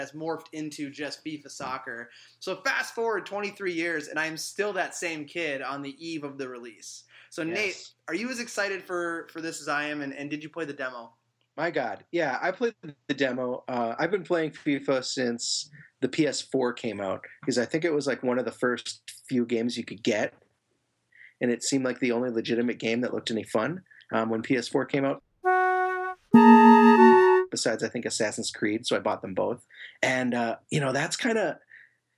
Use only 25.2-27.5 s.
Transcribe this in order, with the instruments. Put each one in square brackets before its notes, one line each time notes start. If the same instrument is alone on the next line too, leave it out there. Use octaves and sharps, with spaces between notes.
[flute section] F#4
[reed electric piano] A#3 [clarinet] G#4 [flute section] A5 A#5
[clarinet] F#4